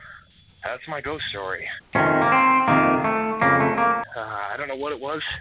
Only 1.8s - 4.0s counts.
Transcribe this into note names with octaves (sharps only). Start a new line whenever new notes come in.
F2 C3 D#3 C#4
A#3
C4
F2 C3 D#3 A#3
A3
F2 C#3 A#3
A3
A#3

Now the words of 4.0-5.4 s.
Uh, I don't know what it was.